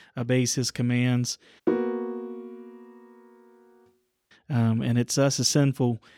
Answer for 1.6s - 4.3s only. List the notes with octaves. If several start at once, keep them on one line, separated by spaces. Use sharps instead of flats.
A#3 B3 F#4